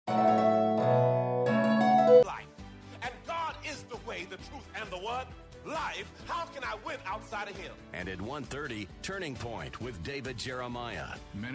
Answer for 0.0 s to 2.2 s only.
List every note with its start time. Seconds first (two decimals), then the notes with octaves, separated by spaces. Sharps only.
0.07 A2 F#3 A3 F#5
0.18 E5
0.28 C#5
0.38 E5
0.77 B2 F#3 B3
1.46 C#3 A3 C#5
1.64 C#5
1.81 F#5
1.98 E5
2.07 B4